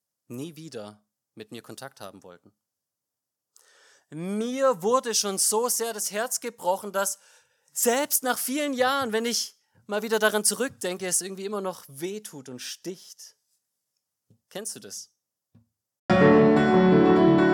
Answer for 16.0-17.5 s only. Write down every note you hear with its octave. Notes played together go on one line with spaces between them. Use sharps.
F#3
D3 A3
D3
D3 F#4
F#3
D3 E4
F#3 F#4
E4
D3
F#4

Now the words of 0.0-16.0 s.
nie wieder mit mir Kontakt haben wollten. Mir wurde schon so sehr das Herz gebrochen, dass selbst nach vielen Jahren, wenn ich mal wieder daran zurückdenke, es irgendwie immer noch wehtut und sticht. Kennst du das?